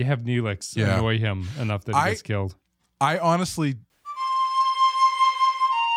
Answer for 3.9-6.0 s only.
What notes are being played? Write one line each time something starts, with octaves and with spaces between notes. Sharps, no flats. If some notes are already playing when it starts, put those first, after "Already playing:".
D6
C6
A#5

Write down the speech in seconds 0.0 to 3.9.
have Neelix Yeah. annoy him enough that he I- gets killed. I honestly